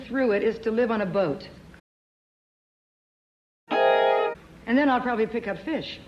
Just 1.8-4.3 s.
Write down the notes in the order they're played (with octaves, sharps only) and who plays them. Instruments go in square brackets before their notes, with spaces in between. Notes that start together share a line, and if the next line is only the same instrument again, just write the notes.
[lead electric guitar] G#4 [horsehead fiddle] A#4 D#5 [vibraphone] C5 E5 G5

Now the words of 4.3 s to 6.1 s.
and then I'll probably pick up fish.